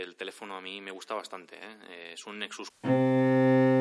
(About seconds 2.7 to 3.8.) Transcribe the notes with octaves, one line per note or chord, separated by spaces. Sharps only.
C3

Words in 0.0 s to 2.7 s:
el teléfono a mí me gusta bastante. ¿eh? Eh, es un Nexus